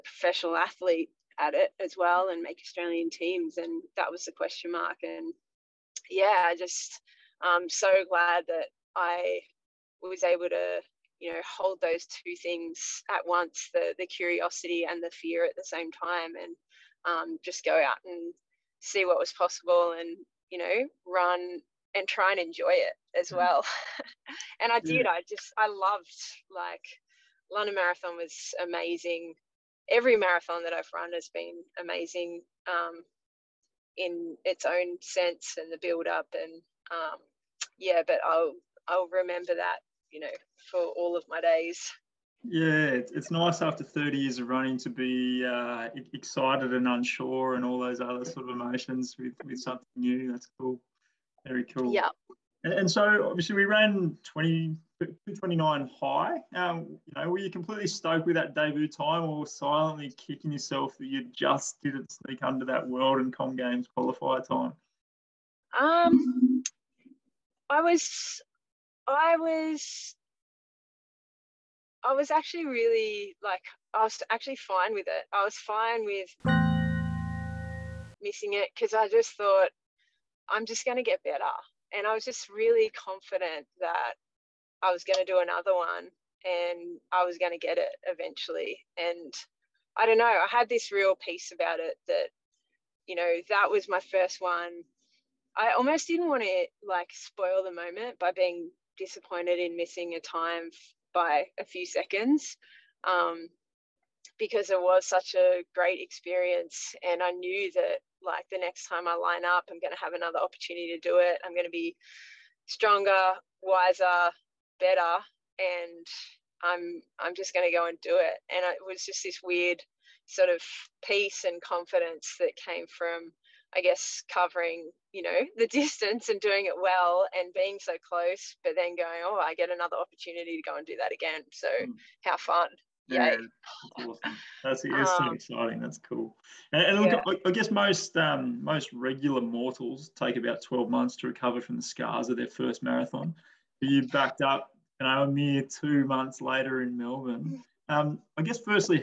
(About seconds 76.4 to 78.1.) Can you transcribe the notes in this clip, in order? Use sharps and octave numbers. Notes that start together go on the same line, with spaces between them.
E2 A2 C5 G5 F#6 A#6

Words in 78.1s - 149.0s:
missing it because I just thought I'm just going to get better, and I was just really confident that I was going to do another one and I was going to get it eventually. And I don't know, I had this real peace about it that you know that was my first one. I almost didn't want to like spoil the moment by being disappointed in missing a time by a few seconds. Um, because it was such a great experience and i knew that like the next time i line up i'm going to have another opportunity to do it i'm going to be stronger wiser better and i'm i'm just going to go and do it and it was just this weird sort of peace and confidence that came from I guess covering, you know, the distance and doing it well and being so close, but then going, oh, I get another opportunity to go and do that again. So mm. how fun. Yeah, that's awesome. That's, that's um, so exciting. That's cool. And, and look, yeah. I, I guess most um, most regular mortals take about twelve months to recover from the scars of their first marathon. But you backed up, you know, a mere two months later in Melbourne. Um, I guess firstly,